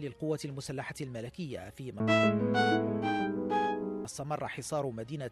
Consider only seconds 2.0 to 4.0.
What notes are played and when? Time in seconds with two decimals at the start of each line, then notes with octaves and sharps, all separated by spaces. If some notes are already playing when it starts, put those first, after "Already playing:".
Already playing: A2
2.08 E4 E5
2.23 G#3
2.39 B3
2.55 A4 F#5
2.71 E4
2.87 G#3
3.03 D#4 G5
3.19 G3
3.35 B3
3.50 G#4 G#5
3.66 D#4
3.82 G3